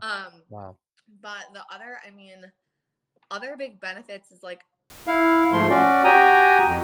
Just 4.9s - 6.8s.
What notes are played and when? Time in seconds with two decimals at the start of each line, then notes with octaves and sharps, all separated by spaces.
5.07 E4 F5
5.53 G#2 F3 A3 C6
5.70 C#4 F#4 D5
6.04 F#4 G4 G5 G#5 A#5 D#6
6.66 F2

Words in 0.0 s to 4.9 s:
um wow. But the other, I mean, other big benefits is like